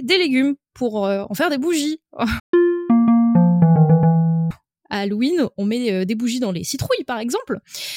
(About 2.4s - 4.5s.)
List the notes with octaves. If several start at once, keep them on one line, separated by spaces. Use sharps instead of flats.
F4
A#3
A#3
F3
E3
D#3
E3
E3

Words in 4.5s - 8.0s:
à Halloween, on met des bougies dans les citrouilles, par exemple.